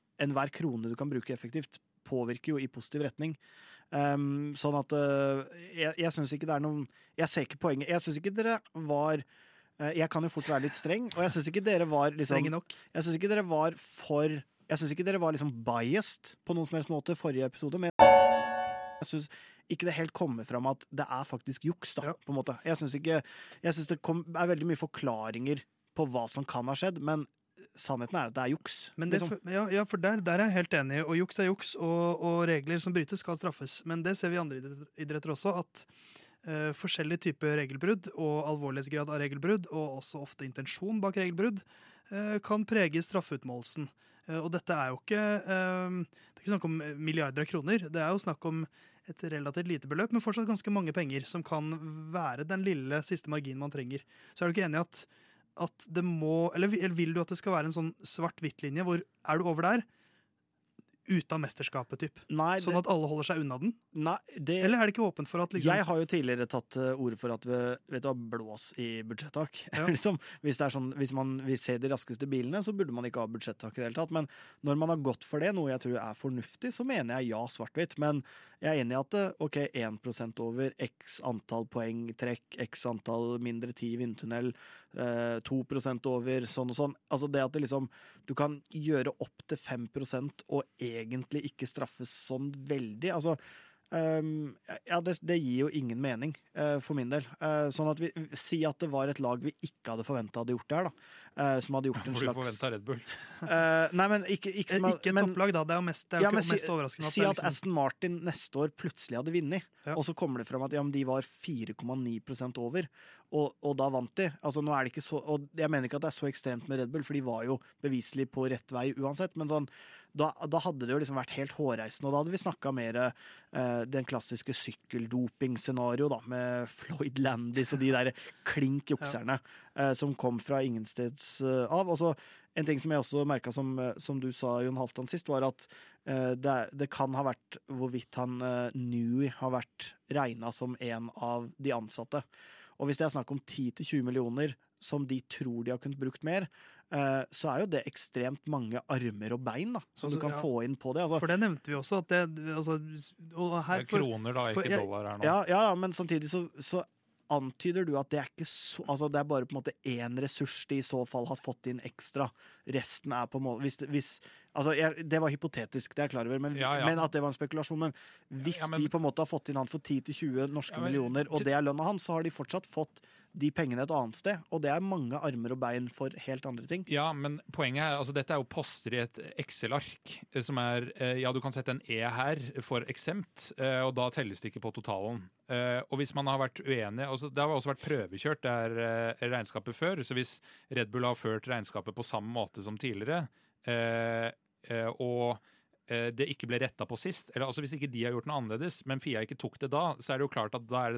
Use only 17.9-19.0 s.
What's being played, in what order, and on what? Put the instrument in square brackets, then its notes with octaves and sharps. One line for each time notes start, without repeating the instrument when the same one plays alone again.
[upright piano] C#5 F#5 A5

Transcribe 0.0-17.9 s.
enhver krone du kan bruke effektivt, påvirker jo i positiv retning. Um, sånn at uh, jeg, jeg syns ikke det er noen Jeg ser ikke poenget. Jeg syns ikke dere var Jeg kan jo fort være litt streng, og jeg syns ikke dere var liksom Strenge nok? jeg syns ikke dere var for Jeg synes ikke dere var liksom biased på noen som helst måte forrige episode, men